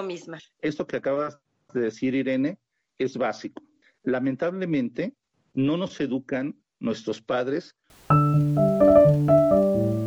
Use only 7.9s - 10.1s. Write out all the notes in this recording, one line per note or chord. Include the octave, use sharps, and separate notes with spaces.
D3 E6
D3
G3 E5
D4 D5
E5
D5
D3
D4 E5
G3 D5
A2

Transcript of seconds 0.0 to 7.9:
misma? Esto que acabas de decir, Irene, es básico. Lamentablemente, no nos educan nuestros padres